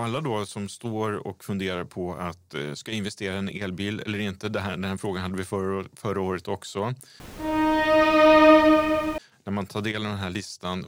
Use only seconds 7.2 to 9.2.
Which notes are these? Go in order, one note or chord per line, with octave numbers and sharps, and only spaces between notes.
D#4 D#5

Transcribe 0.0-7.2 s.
alla då som står och funderar på att eh, ska investera i en elbil eller inte, det här, den här frågan hade vi förra, förra året också.